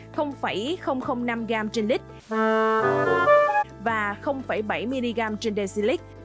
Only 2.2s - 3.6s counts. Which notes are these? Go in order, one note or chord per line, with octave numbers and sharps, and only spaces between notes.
A3
G2 C3 B3
F#2 D3 F4
D5
G#5